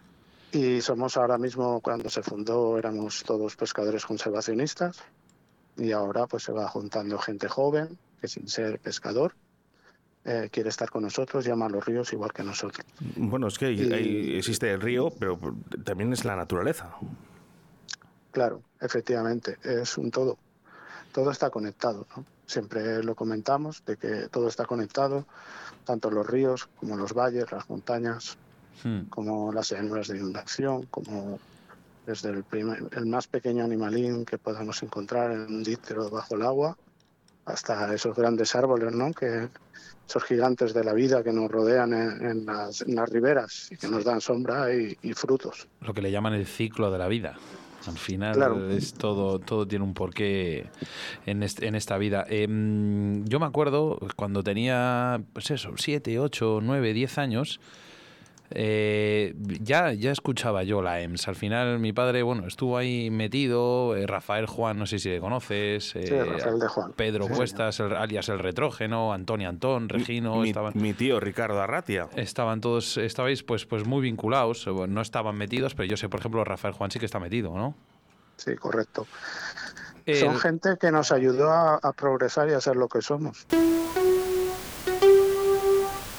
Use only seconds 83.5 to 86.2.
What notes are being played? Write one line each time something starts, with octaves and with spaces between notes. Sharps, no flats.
E4
F#4
F#4
G4